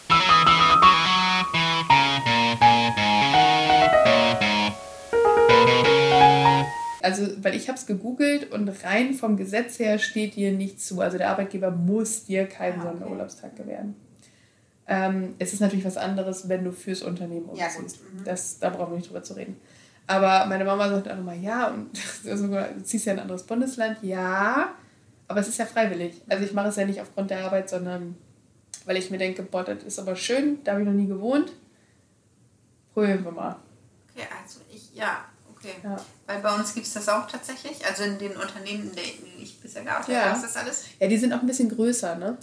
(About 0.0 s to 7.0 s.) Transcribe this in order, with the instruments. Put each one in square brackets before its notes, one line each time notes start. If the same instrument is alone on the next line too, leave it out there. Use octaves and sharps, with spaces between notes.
[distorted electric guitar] E3 [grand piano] E6
[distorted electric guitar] F#3
[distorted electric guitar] E3 [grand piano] D#6
[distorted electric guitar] E3 [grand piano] E6
[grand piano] D#6
D#6
[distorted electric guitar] F#3 [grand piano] C#6
[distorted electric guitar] E3
F#3
E3
[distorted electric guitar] C#3 [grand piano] A#5
[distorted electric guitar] A#2
[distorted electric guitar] A#2 [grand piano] G#5
[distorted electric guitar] G#2
C#3
[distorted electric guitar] D#3 [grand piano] F#5
[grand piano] F#5
E5
D#5
[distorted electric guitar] A#2 [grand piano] C#5
[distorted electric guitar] G#2
[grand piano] A#4
G#4
A#4
[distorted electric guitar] A#2 [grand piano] B4
[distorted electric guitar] B2
[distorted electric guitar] C#3 [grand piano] A#4
[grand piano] F#5
G#5
A#5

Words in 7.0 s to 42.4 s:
Also, weil ich habe es gegoogelt und rein vom Gesetz her steht dir nichts zu. Also der Arbeitgeber muss dir keinen Ah, okay. Sonderurlaubstag gewähren. Ähm, es ist natürlich was anderes, wenn du fürs Unternehmen Ja, umziehst. gut. Mhm. Das, da brauchen wir nicht drüber zu reden. Aber meine Mama sagt auch immer, ja, und also, du ziehst ja in ein anderes Bundesland, ja, aber es ist ja freiwillig. Also ich mache es ja nicht aufgrund der Arbeit, sondern weil ich mir denke, boah, das ist aber schön, da habe ich noch nie gewohnt. Probieren wir mal. Okay, also ich, ja, okay. Ja. Weil bei uns gibt es das auch tatsächlich. Also in den Unternehmen, in denen ich bisher gearbeitet Ja. habe, ist das alles. ja, die sind auch ein bisschen größer, ne?